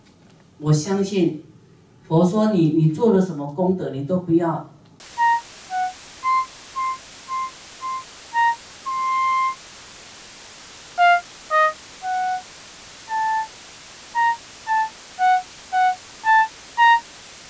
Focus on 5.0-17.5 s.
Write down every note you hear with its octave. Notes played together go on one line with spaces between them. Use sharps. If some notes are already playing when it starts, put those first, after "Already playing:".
A#5
F#5
C6
C6
C6
C6
A#5
C6
F5
D#5
F#5
A5
A#5
A5
F#5
F#5
A5
A#5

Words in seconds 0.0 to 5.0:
我相信，佛说你你做了什么功德，你都不要，